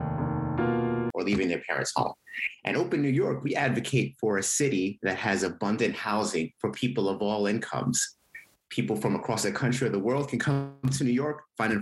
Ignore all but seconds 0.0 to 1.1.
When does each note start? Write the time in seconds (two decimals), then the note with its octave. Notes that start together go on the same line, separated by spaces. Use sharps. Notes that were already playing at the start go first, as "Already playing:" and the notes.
Already playing: F1 D#2 D#3
0.18 F1 D#2 D#3
0.58 B2 A#3 F4